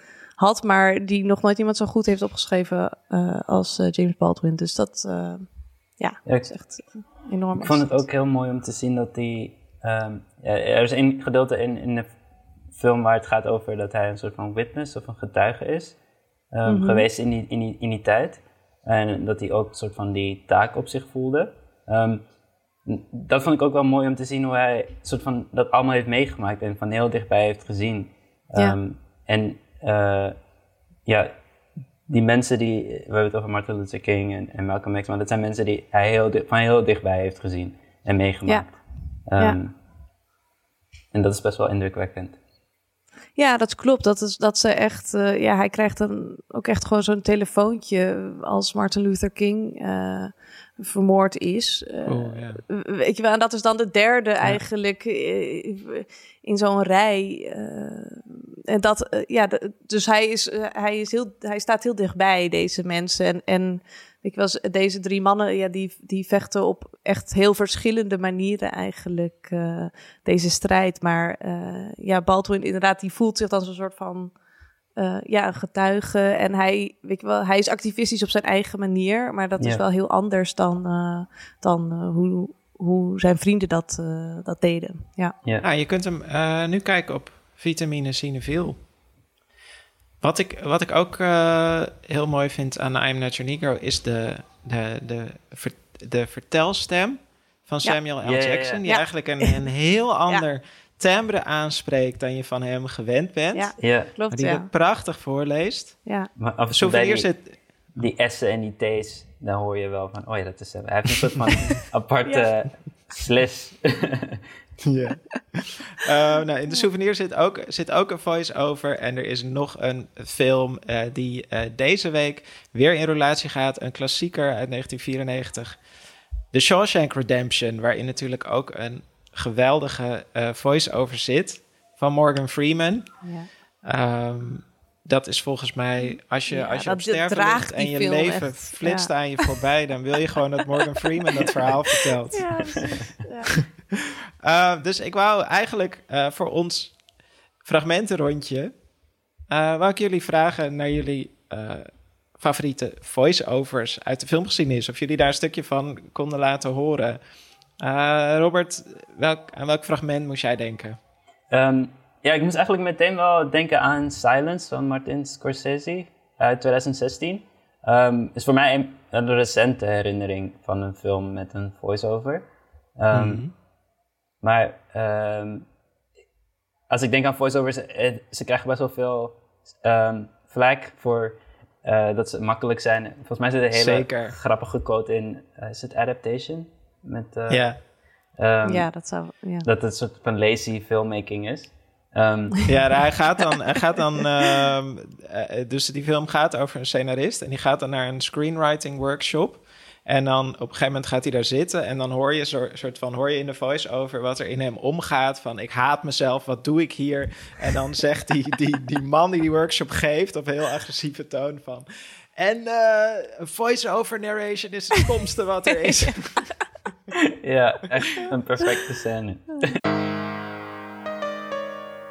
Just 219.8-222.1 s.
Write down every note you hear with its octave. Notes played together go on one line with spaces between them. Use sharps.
G#2 D#3 G#3 E5
D#5
D5
C#5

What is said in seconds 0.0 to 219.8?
had, maar die nog nooit iemand zo goed heeft opgeschreven als James Baldwin. Dus dat, ja, ja, dat is echt enorm. Ik vond het ook heel mooi om te zien dat die, um, ja, er is een gedeelte in, in de film waar het gaat over dat hij een soort van witness of een getuige is um, mm -hmm. geweest in die, in, die, in die tijd. En dat hij ook een soort van die taak op zich voelde. Um, dat vond ik ook wel mooi om te zien hoe hij soort van dat allemaal heeft meegemaakt en van heel dichtbij heeft gezien. Ja. En uh, ja, die mensen die, we hebben het over Martin Luther King en, en Malcolm X, maar dat zijn mensen die hij heel, van heel dichtbij heeft gezien en meegemaakt. Ja. ja. En dat is best wel indrukwekkend. Ja, dat klopt. Dat, is, dat ze echt, uh, ja, hij krijgt dan ook echt gewoon zo'n telefoontje als Martin Luther King uh, vermoord is. Uh, oh, ja. Weet je wel, en dat is dan de derde ja. eigenlijk in zo'n rij en dat, eh, ja, de- dus hij, is, eh, hij, is heel, hij staat heel dichtbij deze mensen. En, en ik was deze drie mannen, ja, die, die vechten op echt heel verschillende manieren eigenlijk eh, deze strijd. Maar eh, ja, Baldwin inderdaad, die voelt zich dan zo'n soort van eh, ja, een getuige. En hij, weet je wel, hij is activistisch op zijn eigen manier, maar dat is wel heel anders dan, eh, dan hoe, hoe zijn vrienden dat, eh, dat deden. Ja. Ja. Nou, je kunt hem eh, nu kijken op vitamine Cineville. Wat ik, wat ik ook eh, heel mooi vind aan I'm Not Your Negro is de, de, de, ver- de vertelstem van Ja. Samuel L. Ja, ja, ja. Jackson. Die Ja. eigenlijk een, een heel ander timbre aanspreekt dan je van hem gewend bent. Ja, Ja, Maar klopt, die ja. het prachtig voorleest. ja. maar af en toe bij Souvenir die, zit... die S'en en die T's, dan hoor je wel van, oh ja, dat is hem. Hij heeft een soort van aparte Ja. Ja. Eh, nou, in de souvenir zit ook, zit ook een voice-over. En er is nog een film eh, die eh, deze week weer in relatie gaat. Een klassieker uit 1994. The Shawshank Redemption. Waarin natuurlijk ook een geweldige voice-over zit. Van Morgan Freeman. ja. Ehm, dat is volgens mij, als je, Ja, als je op sterven draagt ligt en je leven echt, flitst ja. aan je voorbij, dan wil je gewoon dat Morgan Freeman dat verhaal vertelt. Ja, precies. ja. Uh, dus ik wou eigenlijk uh, voor ons fragmentenrondje... Uh, wou ik jullie vragen naar jullie uh, favoriete voice-overs uit de filmgeschiedenis. Of jullie daar een stukje van konden laten horen. Uh, Robert, welk, aan welk fragment moest jij denken? Um, ja, ik moest eigenlijk meteen wel denken aan Silence van Martin Scorsese uit 2016. Um, is voor mij een, een, recente herinnering van een film met een voice-over. Um, mm-hmm. Maar um, als ik denk aan voice-overs, ze krijgen best wel veel um, vlek voor uh, dat ze makkelijk zijn. Volgens mij zit er een hele Zeker. grappige quote in. Uh, is het Adaptation? Met, uh, ja. Um, ja, dat zou. Ja. Dat het een soort van lazy filmmaking is. Um, ja, hij gaat dan. Hij gaat dan uh, dus die film gaat over een scenarist. En die gaat dan naar een screenwriting workshop. En dan op een gegeven moment gaat hij daar zitten. En dan hoor je zo, soort van hoor je in de voice over wat er in hem omgaat. Van ik haat mezelf, wat doe ik hier? En dan zegt die, die, die man die die workshop geeft op heel agressieve toon van. En uh, voice-over narration is het stomste wat er is. ja, echt een perfecte scène.